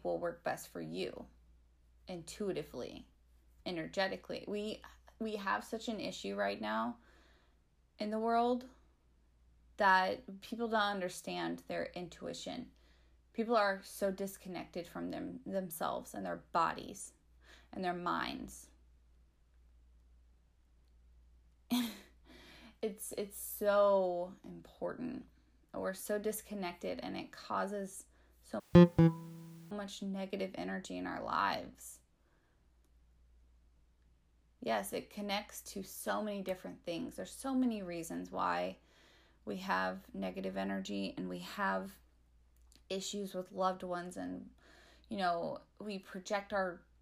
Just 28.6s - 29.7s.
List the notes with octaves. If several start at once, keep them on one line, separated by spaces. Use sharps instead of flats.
F3
E3